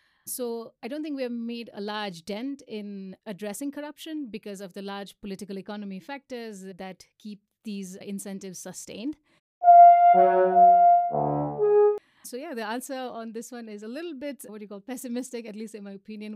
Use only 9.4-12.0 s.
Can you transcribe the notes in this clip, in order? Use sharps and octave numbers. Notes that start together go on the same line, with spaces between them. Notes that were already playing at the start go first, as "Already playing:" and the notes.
F5
F#3
F5
D2
G#4